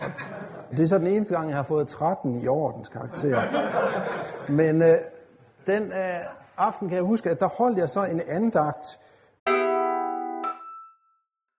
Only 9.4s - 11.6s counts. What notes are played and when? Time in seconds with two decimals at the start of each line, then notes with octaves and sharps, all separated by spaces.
9.47 B3 E4 G4 G#4
10.44 E6